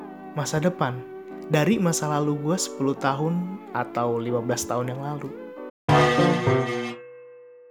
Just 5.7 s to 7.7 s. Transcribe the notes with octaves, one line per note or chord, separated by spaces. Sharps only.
D2 A#2
D3 F3
C3